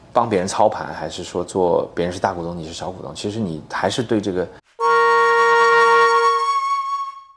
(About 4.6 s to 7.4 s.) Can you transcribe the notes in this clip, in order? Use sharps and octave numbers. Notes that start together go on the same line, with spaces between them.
A#4 C#6